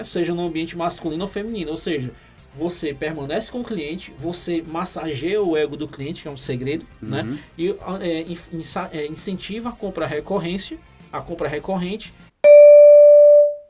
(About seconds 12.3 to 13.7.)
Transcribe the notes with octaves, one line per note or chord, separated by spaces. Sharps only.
D5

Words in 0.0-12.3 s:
seja no ambiente masculino ou feminino. Ou seja, você permanece com o cliente, você massageia o ego do cliente, que é um segredo, né? uhum. né? E é, é, incentiva a compra recorrência, a compra recorrente,